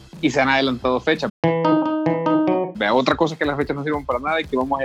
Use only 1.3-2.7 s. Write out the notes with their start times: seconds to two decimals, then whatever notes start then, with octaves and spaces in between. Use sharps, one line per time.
1.44 E3
1.65 D#4
1.86 D#4
2.06 E3
2.26 D#4
2.47 F#3